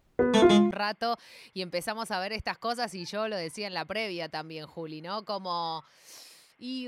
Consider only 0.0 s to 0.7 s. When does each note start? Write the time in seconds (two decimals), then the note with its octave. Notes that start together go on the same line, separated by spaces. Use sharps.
0.19 B3
0.34 A3
0.42 F4
0.50 G#3